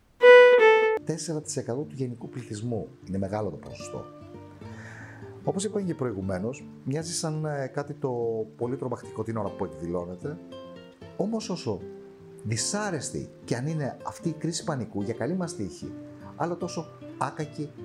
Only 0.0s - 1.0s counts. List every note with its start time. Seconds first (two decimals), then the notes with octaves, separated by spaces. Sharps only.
0.22 B4
0.60 A4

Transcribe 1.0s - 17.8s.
4% του γενικού πληθυσμού. Είναι μεγάλο το ποσοστό. Όπως είπα και προηγουμένως, μοιάζει σαν ε, κάτι το πολύ τρομακτικό την ώρα που εκδηλώνεται, όμως όσο δυσάρεστη και αν είναι αυτή η κρίση πανικού για καλή μας τύχη, άλλο τόσο άκακη